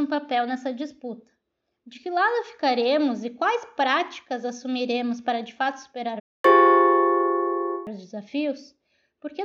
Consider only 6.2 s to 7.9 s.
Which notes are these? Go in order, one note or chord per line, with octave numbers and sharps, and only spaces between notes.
F4 G4 G#4 C5 C#6 A6